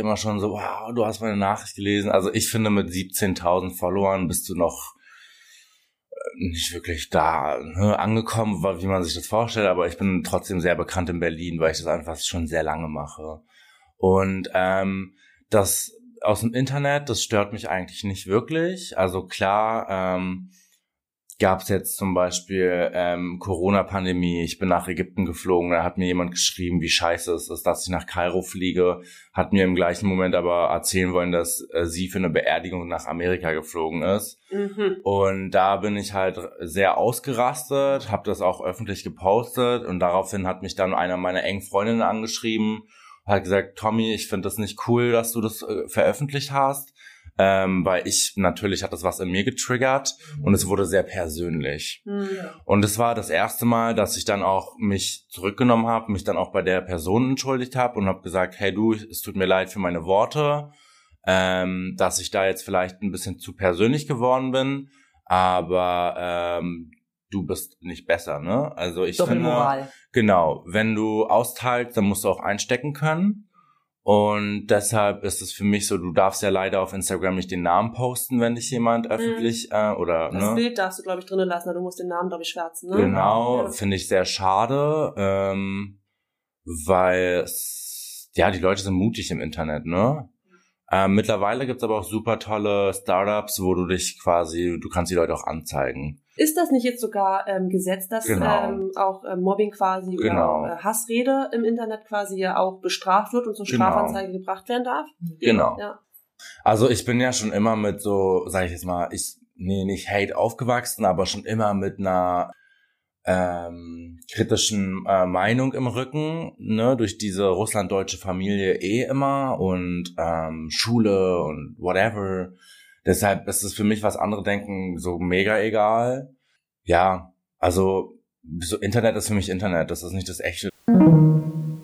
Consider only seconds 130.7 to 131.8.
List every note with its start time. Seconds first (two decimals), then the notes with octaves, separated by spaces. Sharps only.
130.88 A#3
130.94 F#3
131.00 D#4
131.06 E3
131.13 D#3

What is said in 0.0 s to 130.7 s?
immer schon so, wow, du hast meine Nachricht gelesen. Also ich finde, mit 17.000 Followern bist du noch äh, nicht wirklich da ne, angekommen, wie man sich das vorstellt, aber ich bin trotzdem sehr bekannt in Berlin, weil ich das einfach schon sehr lange mache. Und ähm, das aus dem Internet, das stört mich eigentlich nicht wirklich. Also klar, ähm, gab es jetzt zum Beispiel ähm, Corona-Pandemie. Ich bin nach Ägypten geflogen, da hat mir jemand geschrieben, wie scheiße es ist, dass ich nach Kairo fliege. Hat mir im gleichen Moment aber erzählen wollen, dass äh, sie für eine Beerdigung nach Amerika geflogen ist. Mhm. Und da bin ich halt sehr ausgerastet, habe das auch öffentlich gepostet und daraufhin hat mich dann einer meiner engen Freundinnen angeschrieben hat gesagt, Tommy, ich finde das nicht cool, dass du das äh, veröffentlicht hast, ähm, weil ich natürlich hat das was in mir getriggert und es wurde sehr persönlich. Mhm. Und es war das erste Mal, dass ich dann auch mich zurückgenommen habe, mich dann auch bei der Person entschuldigt habe und habe gesagt, hey du, es tut mir leid für meine Worte, ähm, dass ich da jetzt vielleicht ein bisschen zu persönlich geworden bin, aber ähm, du bist nicht besser, ne? Also ich Doppelmoral. finde, genau, wenn du austeilst, dann musst du auch einstecken können. Und deshalb ist es für mich so, du darfst ja leider auf Instagram nicht den Namen posten, wenn dich jemand mhm. öffentlich äh, oder das ne? Bild darfst du glaube ich drinnen lassen, du musst den Namen glaube ich schwärzen. Ne? Genau, ja. finde ich sehr schade, ähm, weil ja die Leute sind mutig im Internet, ne? Ähm, mittlerweile gibt's aber auch super tolle Startups, wo du dich quasi, du kannst die Leute auch anzeigen. Ist das nicht jetzt sogar ähm, Gesetz, dass Genau. ähm, auch ähm, Mobbing quasi Genau. oder äh, Hassrede im Internet quasi ja auch bestraft wird und zur Genau. Strafanzeige gebracht werden darf? Genau. Ja. Also ich bin ja schon immer mit so, sage ich jetzt mal, ich nee nicht Hate aufgewachsen, aber schon immer mit einer ähm, kritischen äh, Meinung im Rücken, ne, durch diese russlanddeutsche Familie eh immer und ähm, Schule und whatever. Deshalb ist es für mich, was andere denken, so mega egal. Ja, also so Internet ist für mich Internet, das ist nicht das echte